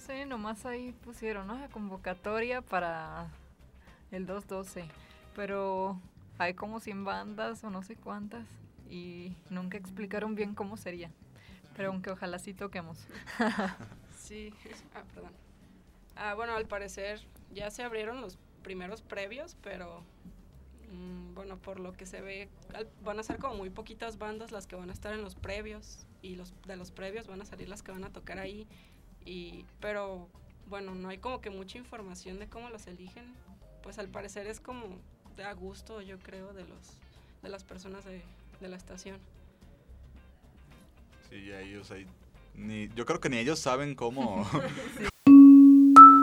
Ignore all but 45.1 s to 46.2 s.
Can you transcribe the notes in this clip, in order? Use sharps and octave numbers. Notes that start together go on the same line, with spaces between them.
C#4
E6